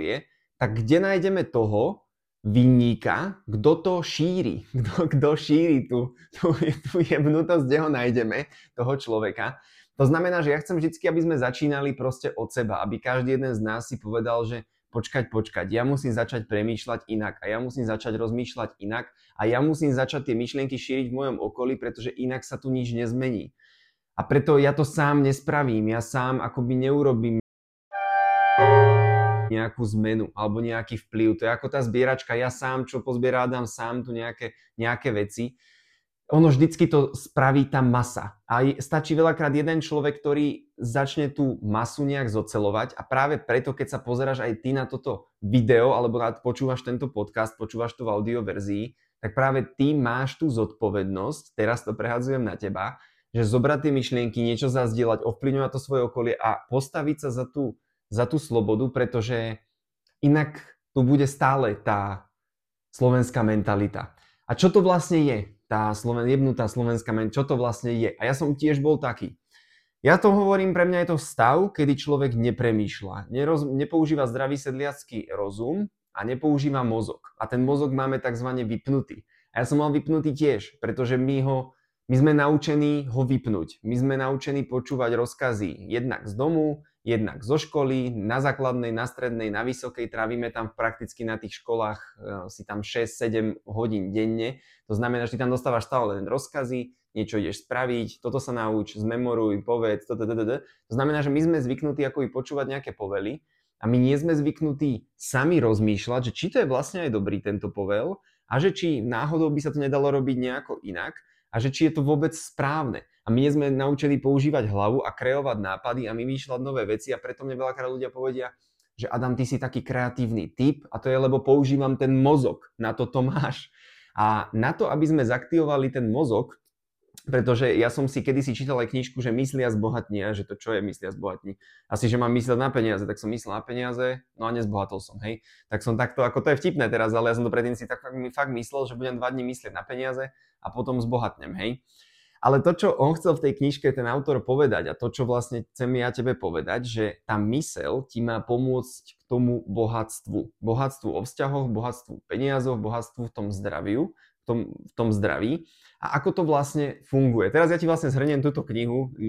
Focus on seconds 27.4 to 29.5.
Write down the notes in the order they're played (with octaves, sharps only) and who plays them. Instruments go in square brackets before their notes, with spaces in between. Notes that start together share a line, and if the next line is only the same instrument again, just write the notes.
[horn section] D5 F5 G5
[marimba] A2 G#4 [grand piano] G4 C#5 A#5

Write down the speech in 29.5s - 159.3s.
nejakú zmenu alebo nejaký vplyv. To je ako tá zbieračka, ja sám, čo pozbierádam sám tu nejaké, nejaké veci ono vždycky to spraví tá masa. A stačí veľakrát jeden človek, ktorý začne tú masu nejak zocelovať a práve preto, keď sa pozeráš aj ty na toto video alebo počúvaš tento podcast, počúvaš to v audio verzii, tak práve ty máš tú zodpovednosť, teraz to prehadzujem na teba, že zobrať tie myšlienky, niečo zazdieľať, ovplyvňovať to svoje okolie a postaviť sa za tú, za tú slobodu, pretože inak tu bude stále tá slovenská mentalita. A čo to vlastne je? Tá sloven, jebnutá slovenská men, čo to vlastne je? A ja som tiež bol taký. Ja to hovorím, pre mňa je to stav, kedy človek nepremýšľa, neroz, nepoužíva zdravý sedliacký rozum a nepoužíva mozog. A ten mozog máme tzv. vypnutý. A ja som mal vypnutý tiež, pretože my ho my sme naučení ho vypnúť. My sme naučení počúvať rozkazy jednak z domu, jednak zo školy, na základnej, na strednej, na vysokej, trávime tam prakticky na tých školách e, si tam 6-7 hodín denne. To znamená, že ty tam dostávaš stále len rozkazy, niečo ideš spraviť, toto sa nauč, zmemoruj, povedz, toto, toto, toto. To znamená, že my sme zvyknutí ako počúvať nejaké povely a my nie sme zvyknutí sami rozmýšľať, že či to je vlastne aj dobrý tento povel a že či náhodou by sa to nedalo robiť nejako inak a že či je to vôbec správne. A my sme naučení používať hlavu a kreovať nápady a vymýšľať nové veci a preto mne veľakrát ľudia povedia, že Adam, ty si taký kreatívny typ a to je, lebo používam ten mozog, na to to máš. A na to, aby sme zaktivovali ten mozog, pretože ja som si kedysi čítal aj knižku, že myslia zbohatní a že to čo je myslia zbohatní. Asi, že mám mysleť na peniaze, tak som myslel na peniaze, no a nezbohatol som, hej. Tak som takto, ako to je vtipné teraz, ale ja som to predtým si tak fakt myslel, že budem dva dní myslieť na peniaze a potom zbohatnem, hej. Ale to, čo on chcel v tej knižke, ten autor povedať a to, čo vlastne chcem ja tebe povedať, že tá mysel ti má pomôcť k tomu bohatstvu. Bohatstvu o vzťahoch, bohatstvu peniazoch, bohatstvu v tom zdraviu, v tom, v tom zdraví. A ako to vlastne funguje. Teraz ja ti vlastne zhrniem túto knihu,